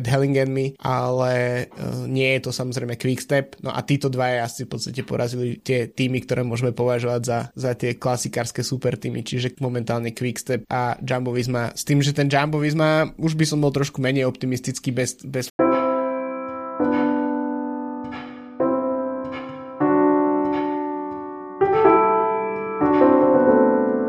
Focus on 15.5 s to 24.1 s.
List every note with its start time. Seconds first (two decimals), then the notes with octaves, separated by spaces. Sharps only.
15.59 C4 E4
16.80 B3 D4
18.60 C4 E4
19.80 D4 F#4
21.61 G4
21.73 A4
21.84 E4 G4
22.81 D4 F#4
23.01 C4 E4
23.21 C4
23.34 B3
23.47 A3 C4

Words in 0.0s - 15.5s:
Hellingenmi, ale uh, nie je to samozrejme Quickstep. No a títo dva jazdci v podstate porazili tie týmy, ktoré môžeme považovať za, za tie klasikárske super týmy, čiže momentálne Quickstep a Jumbo Visma. S tým, že ten Jumbo Visma už by som bol trošku menej optimistický bez, bez